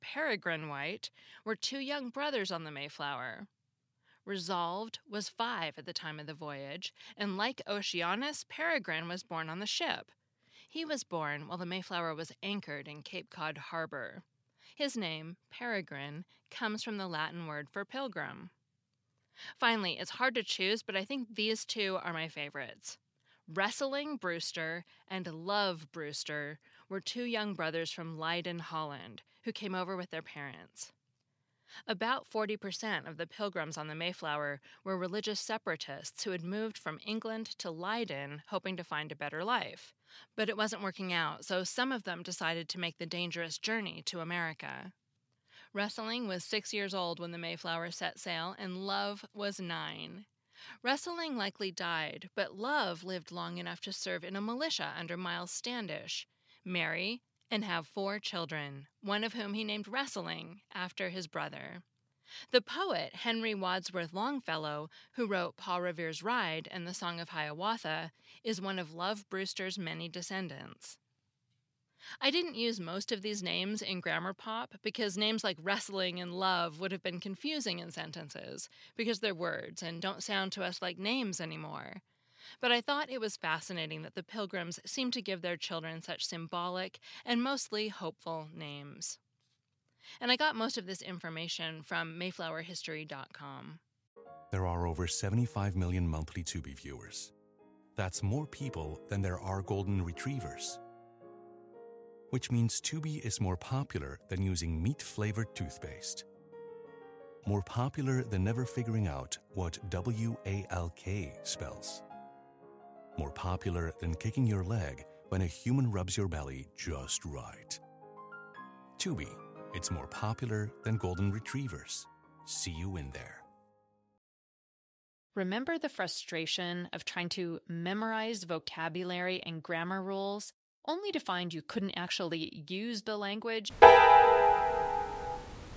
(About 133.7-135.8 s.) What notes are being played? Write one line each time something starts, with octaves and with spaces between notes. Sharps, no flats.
G#4 A#4 B4 E5 G5 A5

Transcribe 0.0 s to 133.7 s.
Peregrine White were two young brothers on the Mayflower. Resolved was five at the time of the voyage, and like Oceanus, Peregrine was born on the ship. He was born while the Mayflower was anchored in Cape Cod Harbor. His name, Peregrine, comes from the Latin word for pilgrim. Finally, it's hard to choose, but I think these two are my favorites. Wrestling Brewster and Love Brewster were two young brothers from Leiden, Holland, who came over with their parents. About 40% of the pilgrims on the Mayflower were religious separatists who had moved from England to Leiden hoping to find a better life. But it wasn't working out, so some of them decided to make the dangerous journey to America. Wrestling was six years old when the Mayflower set sail, and Love was nine. Wrestling likely died, but Love lived long enough to serve in a militia under Miles Standish. Mary, and have four children, one of whom he named Wrestling after his brother. The poet Henry Wadsworth Longfellow, who wrote Paul Revere's Ride and the Song of Hiawatha, is one of Love Brewster's many descendants. I didn't use most of these names in Grammar Pop because names like wrestling and love would have been confusing in sentences because they're words and don't sound to us like names anymore. But I thought it was fascinating that the Pilgrims seemed to give their children such symbolic and mostly hopeful names. And I got most of this information from MayflowerHistory.com. There are over 75 million monthly Tubi viewers. That's more people than there are golden retrievers. Which means Tubi is more popular than using meat flavored toothpaste. More popular than never figuring out what W A L K spells more popular than kicking your leg when a human rubs your belly just right. Tubi, it's more popular than golden retrievers. See you in there. Remember the frustration of trying to memorize vocabulary and grammar rules only to find you couldn't actually use the language